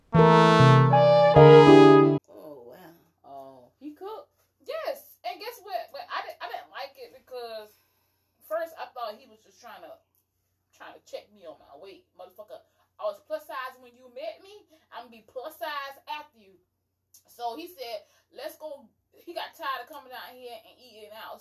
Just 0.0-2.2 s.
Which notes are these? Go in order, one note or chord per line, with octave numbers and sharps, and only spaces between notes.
E3 A3 A#4
C3
D5 G#5
D3 G#4 A#4 D#5 F5 B5
D4 E4 G4 D#6